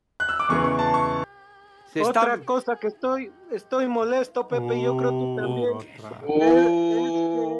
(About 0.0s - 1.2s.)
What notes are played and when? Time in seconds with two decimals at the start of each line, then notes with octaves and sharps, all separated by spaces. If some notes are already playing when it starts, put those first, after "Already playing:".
0.20 F#6
0.29 E6
0.40 D6
0.49 E2 C#3 E3 C#6
0.64 C#6
0.79 A5
0.94 C#6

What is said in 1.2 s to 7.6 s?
Se Otra está... cosa que estoy, estoy molesto, Pepe, y yo creo que también. Uh.